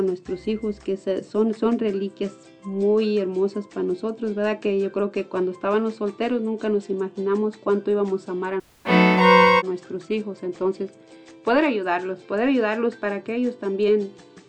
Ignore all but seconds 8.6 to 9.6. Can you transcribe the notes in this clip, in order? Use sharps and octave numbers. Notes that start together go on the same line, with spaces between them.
F#3 A3 B3 D#4 A4
B4 C5 A#5 C#6